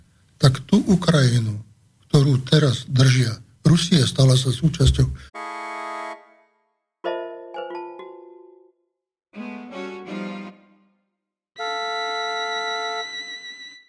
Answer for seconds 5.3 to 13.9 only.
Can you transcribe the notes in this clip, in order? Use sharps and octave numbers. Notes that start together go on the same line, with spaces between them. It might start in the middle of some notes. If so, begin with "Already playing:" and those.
A3 E4 G#4 D#5 F5 C#6
F4 A#4 C5 D#5 E5 A5
B4 C5 G#5
F4 A5
F#4
G#3 A3 B3
G3 C#4 F#4 A4 C#5
F3 G3 B3 D#4 F4
A4 F5 B6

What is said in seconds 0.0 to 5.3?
tak tú Ukrajinu, ktorú teraz držia Rusie, stala sa súčasťou